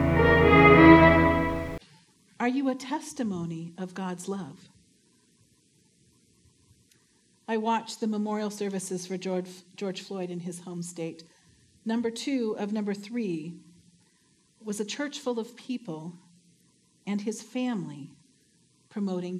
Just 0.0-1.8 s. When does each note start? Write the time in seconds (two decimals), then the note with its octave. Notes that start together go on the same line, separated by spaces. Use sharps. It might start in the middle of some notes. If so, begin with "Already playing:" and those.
Already playing: E2 C#3 E3
0.16 A#4
0.45 E2 C#3 E3 G#4
0.76 E4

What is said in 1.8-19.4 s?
Are you a testimony of God's love? I watched the memorial services for George, George Floyd in his home state. Number two of number three was a church full of people and his family promoting